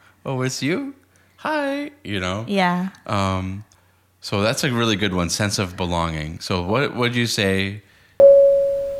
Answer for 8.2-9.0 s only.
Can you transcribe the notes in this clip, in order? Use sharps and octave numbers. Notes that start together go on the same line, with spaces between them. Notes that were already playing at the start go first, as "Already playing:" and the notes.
Already playing: C#5